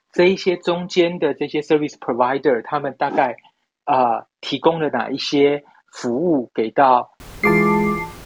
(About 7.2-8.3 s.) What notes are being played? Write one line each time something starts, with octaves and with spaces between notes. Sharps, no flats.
E3 G#3 F4 G#4 A5 D6 C7